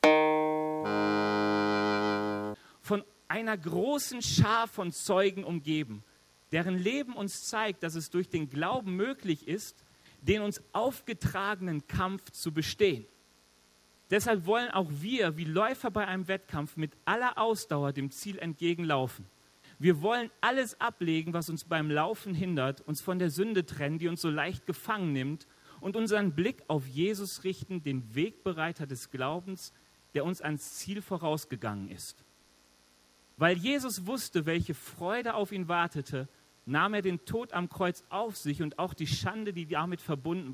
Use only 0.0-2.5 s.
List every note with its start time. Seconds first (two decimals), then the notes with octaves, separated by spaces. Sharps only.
0.04 D#3
0.84 G#2